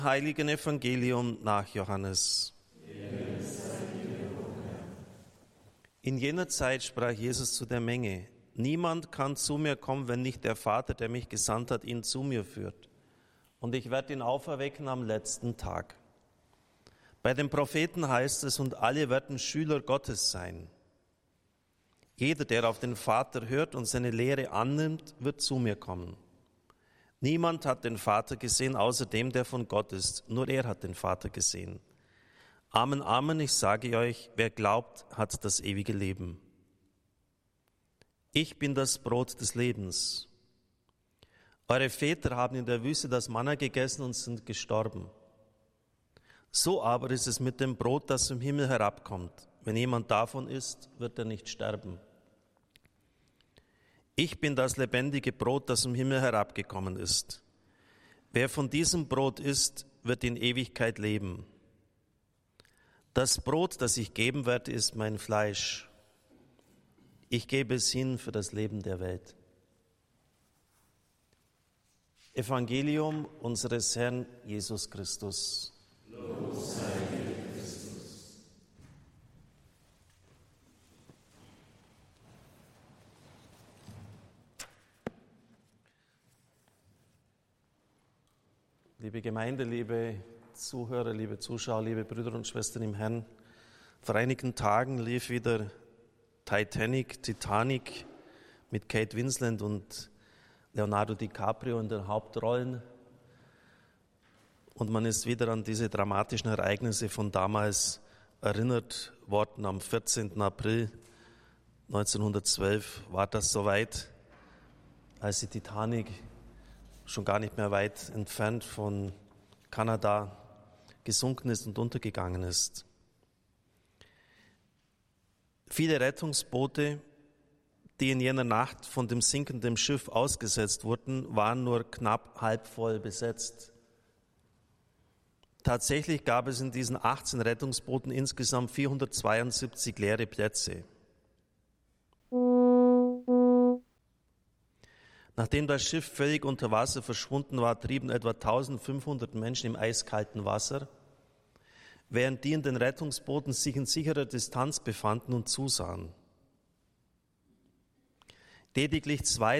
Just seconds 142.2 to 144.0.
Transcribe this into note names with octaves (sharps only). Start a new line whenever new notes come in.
B3
B3